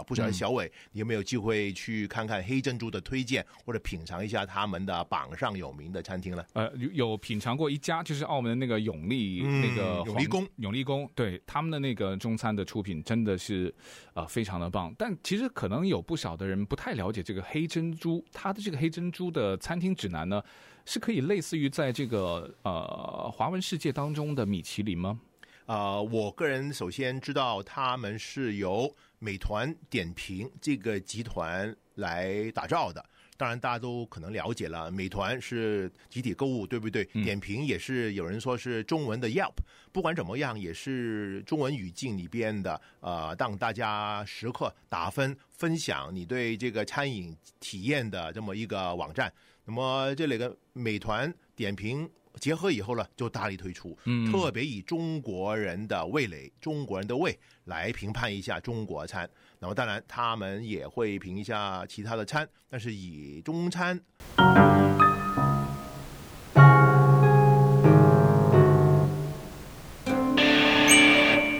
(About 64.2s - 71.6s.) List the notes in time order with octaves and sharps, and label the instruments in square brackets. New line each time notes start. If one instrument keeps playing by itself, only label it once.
[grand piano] F#1 F#3 A#5 F6 G7
G2 D3 D4 G4
D#6 A6
C#2
[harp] C2 C#3 F#5 C#6 F6 A#6
G#4
G#1 G4
G1 F#4
[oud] D2 C4
[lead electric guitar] A2 D4
[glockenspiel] C#7 D7 F#7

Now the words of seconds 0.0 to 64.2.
不晓得小伟，你有没有机会去看看黑珍珠的推荐，或者品尝一下他们的榜上有名的餐厅呢？呃，有品尝过一家，就是澳门的那个永利、嗯、那个永利宫，永利宫，对他们的那个中餐的出品真的是呃非常的棒。但其实可能有不少的人不太了解这个黑珍珠，它的这个黑珍珠的餐厅指南呢，是可以类似于在这个呃华文世界当中的米其林吗？呃，我个人首先知道他们是由美团点评这个集团来打造的。当然，大家都可能了解了，美团是集体购物，对不对？嗯、点评也是有人说是中文的 Yelp。不管怎么样，也是中文语境里边的呃，让大家时刻打分分享你对这个餐饮体验的这么一个网站。那么这里的美团点评。结合以后呢，就大力推出，嗯，特别以中国人的味蕾、中国人的胃来评判一下中国餐。那么当然，他们也会评一下其他的餐，但是以中餐